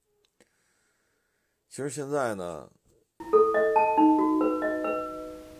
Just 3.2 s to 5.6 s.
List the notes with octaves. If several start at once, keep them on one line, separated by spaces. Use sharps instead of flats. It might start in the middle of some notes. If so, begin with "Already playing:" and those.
Already playing: E4
A4
D#5
A5
D#4
F#4
B4
D#5
B4